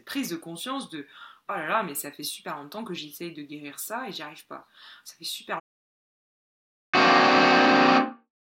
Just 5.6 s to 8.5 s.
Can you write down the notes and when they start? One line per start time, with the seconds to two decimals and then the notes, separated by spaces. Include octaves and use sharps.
6.95 A#3 C4 D4 F#4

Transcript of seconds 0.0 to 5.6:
prise de conscience de oh là là, mais ça fait super longtemps que j'essaye de guérir ça et j'y arrive pas. Ça fait super